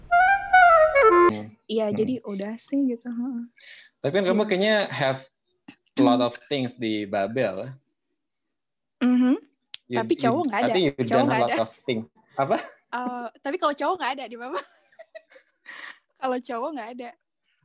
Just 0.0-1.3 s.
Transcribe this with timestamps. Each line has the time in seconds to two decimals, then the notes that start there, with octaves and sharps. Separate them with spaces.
0.12 F5
0.20 F#5
0.28 G5
0.53 F#5
0.62 F5
0.69 E5
0.77 D#5
0.94 C#5
1.03 A4
1.10 F4